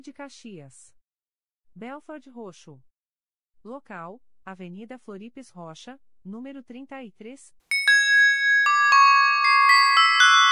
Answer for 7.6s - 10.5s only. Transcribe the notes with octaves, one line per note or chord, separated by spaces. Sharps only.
C#7
G#6
D6
C#6
C7
B6
E6
F#6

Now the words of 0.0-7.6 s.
de Caxias. Belford Roxo. Local: Avenida Floripes Rocha, número 33,